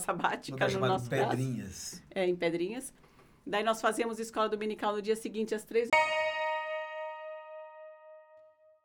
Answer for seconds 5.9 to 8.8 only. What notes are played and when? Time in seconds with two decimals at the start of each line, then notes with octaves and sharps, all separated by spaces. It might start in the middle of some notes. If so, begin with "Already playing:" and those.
5.93 D#5 A#5 C#7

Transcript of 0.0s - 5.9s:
sabática no nosso caso, Pedrinhas. é, em Pedrinhas. Daí nós fazíamos escola dominical no dia seguinte, às três